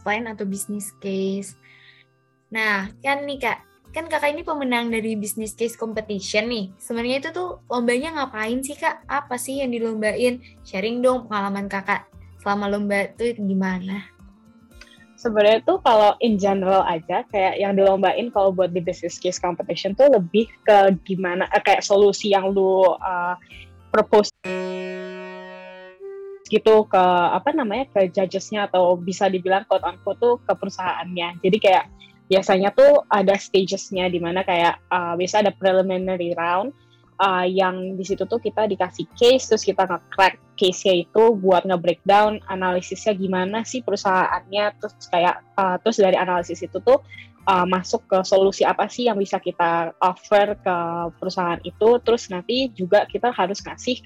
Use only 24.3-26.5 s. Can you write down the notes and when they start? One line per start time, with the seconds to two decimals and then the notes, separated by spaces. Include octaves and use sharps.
24.44 F#3 D#5 D#7
25.99 G4